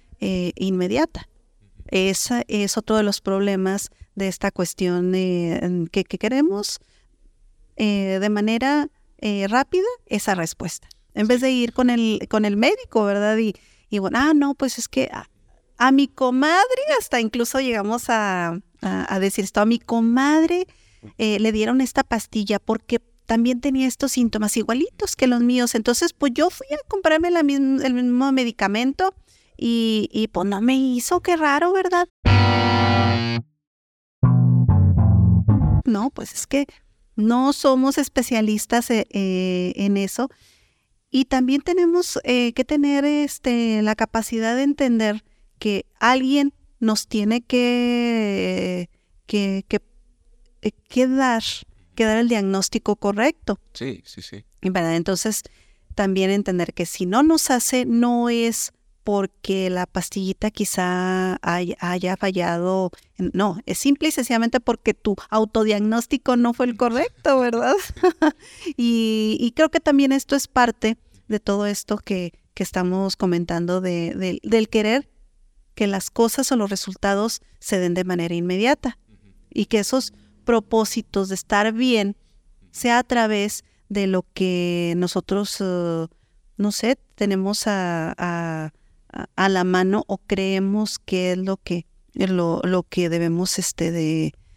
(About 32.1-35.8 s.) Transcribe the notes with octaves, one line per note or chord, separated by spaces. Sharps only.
G2 A#2 G3 B3
B2 F3
F#2 D3 A3
F2 A2 F3
G#2 G#3 C4 D4
G#1 D2 G2 D#3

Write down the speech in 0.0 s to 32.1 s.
eh, inmediata. Ese es otro de los problemas de esta cuestión que, queremos de manera rápida esa respuesta. En vez de ir con el, con el médico, ¿verdad? Y, y bueno, ah, no, pues es que a, mi comadre, hasta incluso llegamos a, decir esto, a mi comadre le dieron esta pastilla porque también tenía estos síntomas igualitos que los míos. Entonces, pues yo fui a comprarme el mismo medicamento y, y pues no me hizo, qué raro, ¿verdad?